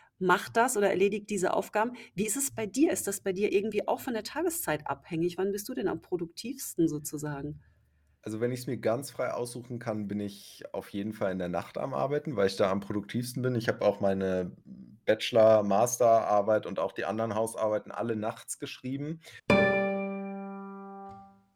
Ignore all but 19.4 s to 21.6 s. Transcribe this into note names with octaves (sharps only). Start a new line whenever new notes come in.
G3 D5 D7